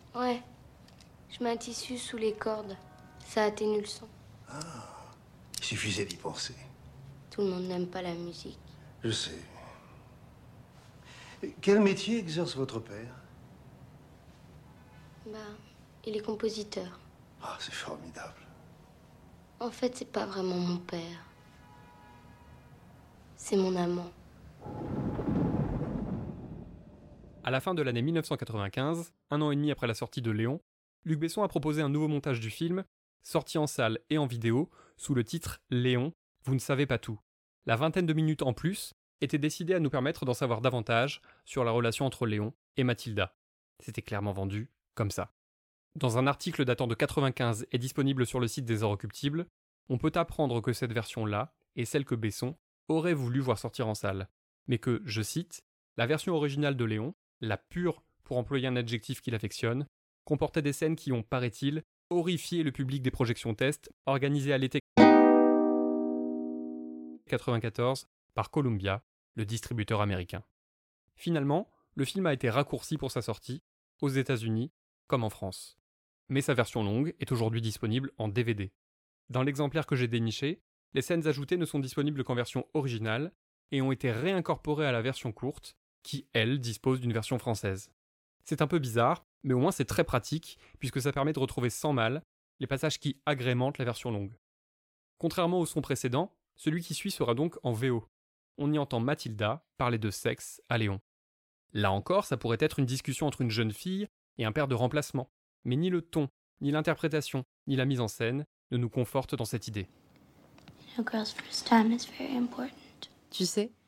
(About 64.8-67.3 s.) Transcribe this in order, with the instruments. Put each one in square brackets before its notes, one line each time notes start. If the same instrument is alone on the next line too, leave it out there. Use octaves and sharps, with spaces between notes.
[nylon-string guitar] B3 D#4 G4